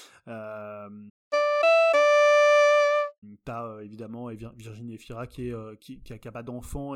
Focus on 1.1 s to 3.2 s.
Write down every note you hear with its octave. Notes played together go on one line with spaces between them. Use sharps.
D5
E5
D5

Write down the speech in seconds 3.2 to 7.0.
T'as évidemment Vir- Virginie Efira qui est euh, qui, qui a, qui a pas d'enfant